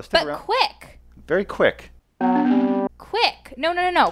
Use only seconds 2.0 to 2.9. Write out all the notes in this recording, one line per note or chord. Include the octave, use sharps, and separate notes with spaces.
F#3 B3
D4
B3
G3 C4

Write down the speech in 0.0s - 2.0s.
Stick But around. quick, Very quick.